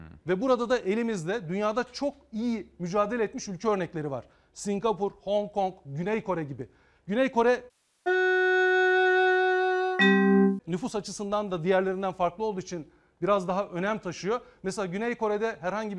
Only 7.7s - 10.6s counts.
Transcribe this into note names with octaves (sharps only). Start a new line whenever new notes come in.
F#4
G3 C4 G4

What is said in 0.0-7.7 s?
Ve burada da elimizde dünyada çok iyi mücadele etmiş ülke örnekleri var. Singapur, Hong Kong, Güney Kore gibi. Güney Kore